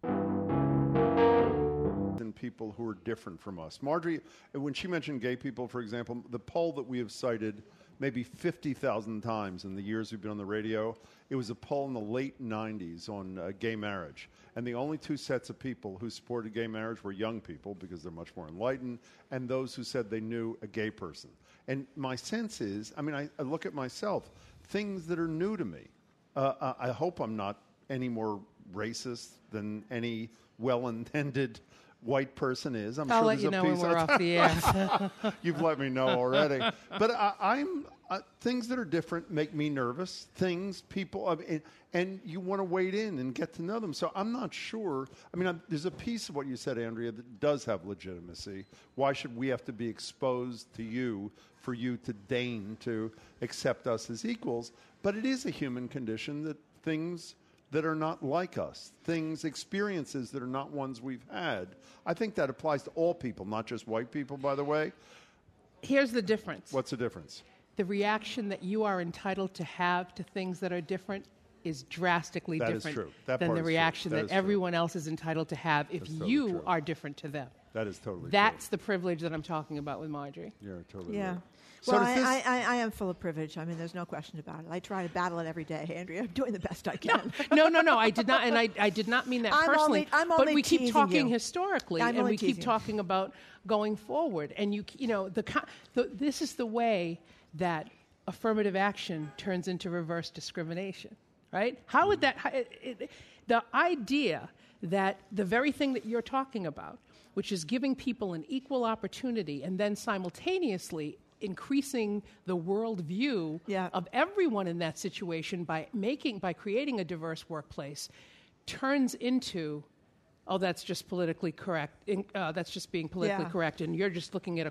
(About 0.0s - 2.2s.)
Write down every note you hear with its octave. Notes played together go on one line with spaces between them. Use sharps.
G2 E3 B3
C#2 C#3 E3
F#2 E3 A#3
A#3
B3
D2 D3
G2 E3